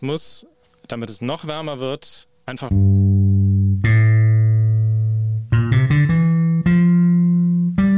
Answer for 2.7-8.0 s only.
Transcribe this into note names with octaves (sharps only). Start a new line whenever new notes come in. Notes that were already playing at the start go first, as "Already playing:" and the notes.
G2
A2
A#2
C3
D3
E3
F3
G3